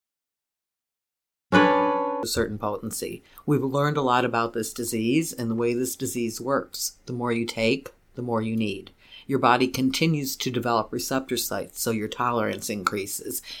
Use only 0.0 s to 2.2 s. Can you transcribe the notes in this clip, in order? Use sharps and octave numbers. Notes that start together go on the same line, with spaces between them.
C#4 D4 B4 C#5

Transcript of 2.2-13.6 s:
a certain potency. We've learned a lot about this disease and the way this disease works. The more you take, the more you need your body continues to develop receptor sites, so your tolerance increases.